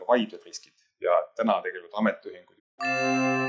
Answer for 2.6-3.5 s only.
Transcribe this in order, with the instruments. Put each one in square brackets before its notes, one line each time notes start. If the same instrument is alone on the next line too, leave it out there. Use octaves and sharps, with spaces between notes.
[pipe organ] C3 C4 [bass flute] F5 [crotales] D6 A6 E7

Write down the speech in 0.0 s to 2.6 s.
ka vaimsed riskid ja täna tegelikult ametiühingud